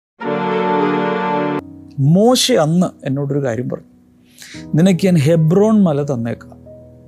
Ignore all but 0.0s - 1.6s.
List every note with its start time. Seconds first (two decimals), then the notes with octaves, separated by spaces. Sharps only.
0.22 D3 F#3 A#3 D4 A#4
0.50 A4
0.79 G#4